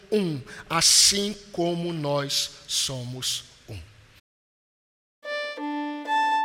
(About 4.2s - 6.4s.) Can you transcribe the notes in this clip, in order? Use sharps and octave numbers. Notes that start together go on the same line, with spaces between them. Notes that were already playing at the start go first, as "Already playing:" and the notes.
D5
D4
A5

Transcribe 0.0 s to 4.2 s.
um, assim como nós somos um.